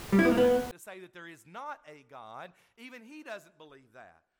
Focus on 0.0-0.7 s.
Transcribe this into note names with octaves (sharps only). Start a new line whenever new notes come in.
G3
E4
B3
A#3
B3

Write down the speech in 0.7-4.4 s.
to say that there is not a God, even he doesn't believe that.